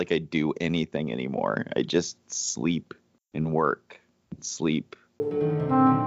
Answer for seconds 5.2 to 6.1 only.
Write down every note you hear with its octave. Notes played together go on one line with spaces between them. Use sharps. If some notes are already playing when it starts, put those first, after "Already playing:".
Already playing: A2 D3
F#3
D#3
D3
C3
A#2 C4
D3 F#3